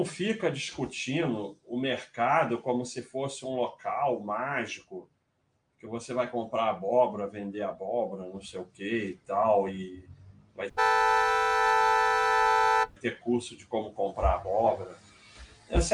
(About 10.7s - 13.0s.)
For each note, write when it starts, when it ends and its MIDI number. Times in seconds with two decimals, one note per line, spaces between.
10.78 12.83 69
10.78 12.83 71
10.78 12.83 79
10.78 12.83 81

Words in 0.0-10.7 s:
fica discutindo o mercado como se fosse um local mágico, que você vai comprar abóbora, vender abóbora, não sei o que e tal, e vai